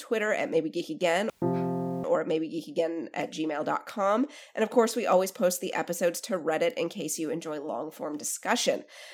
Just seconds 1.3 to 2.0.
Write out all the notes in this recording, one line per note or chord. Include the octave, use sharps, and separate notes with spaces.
C3 F3